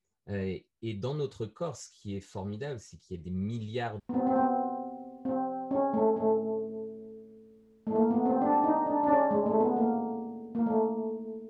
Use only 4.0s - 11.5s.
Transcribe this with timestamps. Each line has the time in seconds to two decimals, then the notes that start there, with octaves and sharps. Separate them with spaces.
4.09 B3
4.14 C4
4.27 C4
4.36 B3
5.25 C4
5.71 C#4
5.94 A3
6.16 A3
7.87 A3
7.95 A#3
8.11 B3
8.26 C4
8.41 D4
8.64 D#4
8.86 D4
9.03 D4
9.08 C#4
9.31 G#3
9.46 A3
9.60 B3
9.77 A#3
10.55 A#3
10.66 A3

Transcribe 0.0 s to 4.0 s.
Euh, et dans notre corps, ce qui est formidable, c'est qu'il y a des milliards